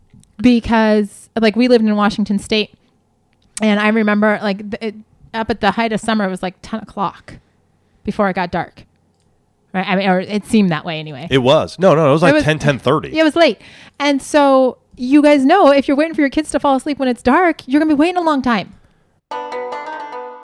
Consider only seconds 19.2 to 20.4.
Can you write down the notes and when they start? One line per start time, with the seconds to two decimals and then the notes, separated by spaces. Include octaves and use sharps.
19.31 B3 D4
19.52 F#3 B3
19.72 D3 D4
19.86 D#4
19.93 D3
20.00 D4
20.12 B3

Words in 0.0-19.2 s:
because like we lived in Washington State, and I remember like it, up at the height of summer, it was like ten o'clock before it got dark. Right? I mean, or it seemed that way anyway. It was. No, no, it was like was- ten, ten thirty. 10, 10 30. Yeah, it was late. And so you guys know if you're waiting for your kids to fall asleep when it's dark, you're gonna be waiting a long time.